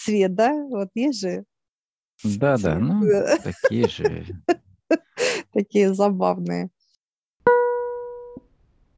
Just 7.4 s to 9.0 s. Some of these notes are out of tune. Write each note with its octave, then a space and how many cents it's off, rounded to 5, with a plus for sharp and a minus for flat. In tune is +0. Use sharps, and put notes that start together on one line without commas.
B4 -30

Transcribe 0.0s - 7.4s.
цвет, да, вот есть же. Да, да, ну, такие же. Такие забавные.